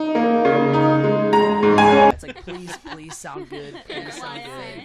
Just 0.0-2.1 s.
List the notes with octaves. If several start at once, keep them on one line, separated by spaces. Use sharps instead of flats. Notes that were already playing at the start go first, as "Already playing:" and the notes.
Already playing: D#4
A#3
C#3
D#4
G#3
G#3 A#5
G#2
G#5
C#4